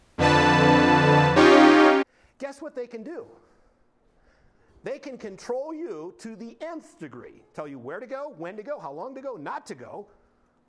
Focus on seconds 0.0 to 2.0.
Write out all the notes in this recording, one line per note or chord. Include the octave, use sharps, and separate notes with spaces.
F2 D3 B4 A5
C#4 D#4 F4 G4 C#5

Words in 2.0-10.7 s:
guess what they can do? They can control you to the nth degree, tell you where to go, when to go, how long to go, not to go.